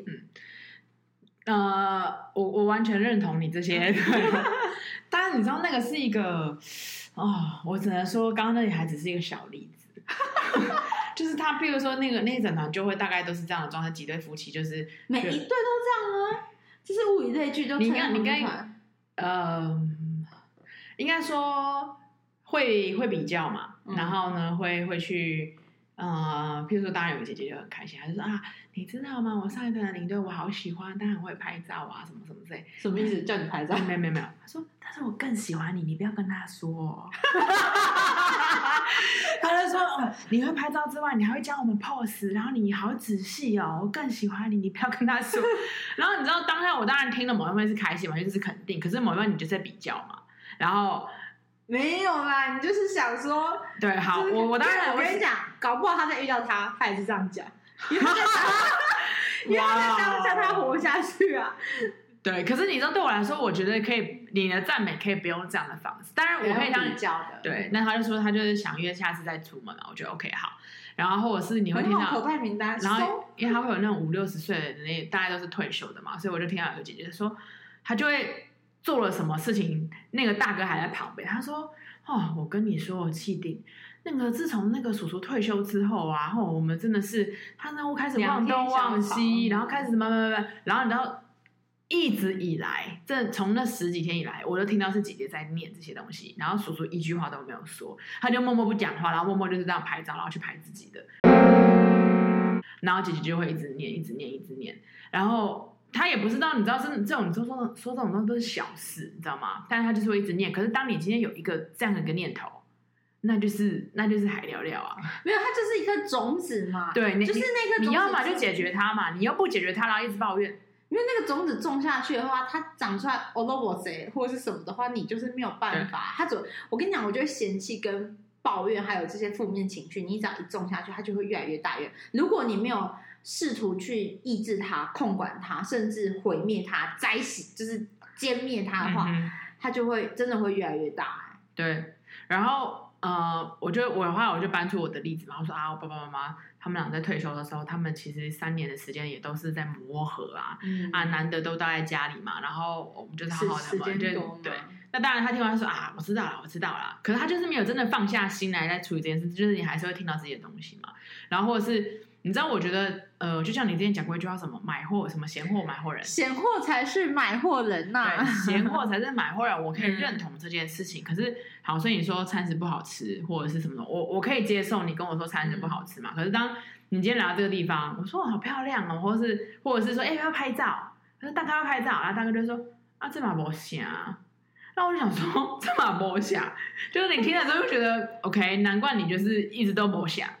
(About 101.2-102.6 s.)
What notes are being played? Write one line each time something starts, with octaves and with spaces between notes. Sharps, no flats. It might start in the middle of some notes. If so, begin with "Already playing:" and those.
F#3 A3 A#3 C4 C5